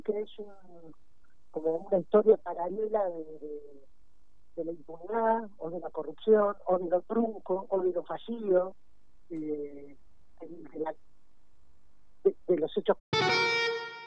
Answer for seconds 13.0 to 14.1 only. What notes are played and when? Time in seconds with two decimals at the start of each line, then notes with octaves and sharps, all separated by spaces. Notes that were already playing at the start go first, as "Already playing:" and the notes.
13.13 A4
13.21 F#4
13.29 A#4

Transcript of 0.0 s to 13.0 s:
que es un como una historia paralela de, la impunidad o de la corrupción o de lo trunco o de lo fallido eh, de, los hechos